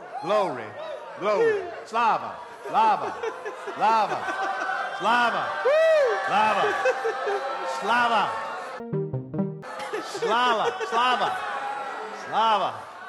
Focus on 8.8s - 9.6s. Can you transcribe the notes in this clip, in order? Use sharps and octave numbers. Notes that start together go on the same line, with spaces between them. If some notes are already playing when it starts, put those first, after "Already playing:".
Already playing: A#3 A#4
D#3 G3
C3
D#3 G3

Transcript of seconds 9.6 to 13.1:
slava, slava, slava,